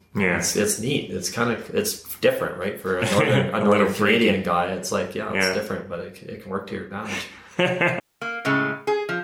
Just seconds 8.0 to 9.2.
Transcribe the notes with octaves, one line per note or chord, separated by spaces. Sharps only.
A#3
A2 C#3 G#3 A3
G#4
F3